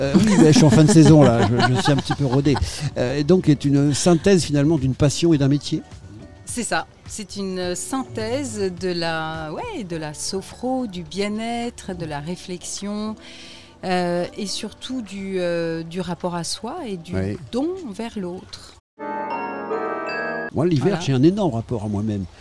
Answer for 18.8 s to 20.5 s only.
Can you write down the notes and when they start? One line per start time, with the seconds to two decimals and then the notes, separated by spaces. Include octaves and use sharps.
18.99 E2 A#2 G#3 D4 D#4 A4
19.30 C#4 C#5 F#5 A#5
19.70 D#4 E4 G4 A4 D#5 F#5
20.07 E2 E3 A#3 G6 G#6 E7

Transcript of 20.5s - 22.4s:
Moi l'hiver Voilà. j'ai un énorme rapport à moi-même